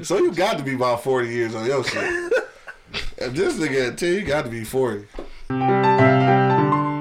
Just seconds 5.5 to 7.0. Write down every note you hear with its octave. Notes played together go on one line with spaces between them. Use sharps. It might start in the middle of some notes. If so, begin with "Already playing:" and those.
Already playing: C3
G5
G3
A5
C3 E5
F5
F5
G3 G5
A5
D3
C6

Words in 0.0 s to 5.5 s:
So you got to be about 40 years on your shit. if this nigga at 10, you got to be 40.